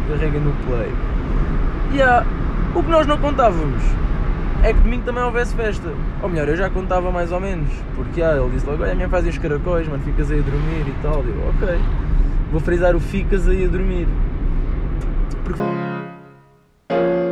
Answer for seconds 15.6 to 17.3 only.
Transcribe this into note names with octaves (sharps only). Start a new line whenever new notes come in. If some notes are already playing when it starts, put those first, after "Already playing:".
Already playing: C#3 F3 G#3
F3 A#3 C#4 F4 G#4